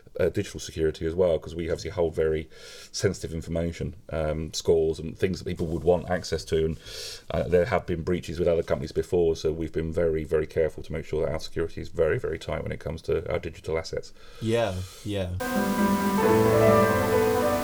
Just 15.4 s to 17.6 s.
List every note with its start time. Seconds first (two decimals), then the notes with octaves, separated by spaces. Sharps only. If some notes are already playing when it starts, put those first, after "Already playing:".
Already playing: B3 C5
15.55 G3
15.78 G3
16.00 G3
16.18 A4
16.23 A2 B4
16.45 A2
16.52 D5
16.61 E5
16.67 G3 D5
16.82 C5
16.90 B3
17.02 A4
17.12 B3 B4
17.35 B3
17.42 D5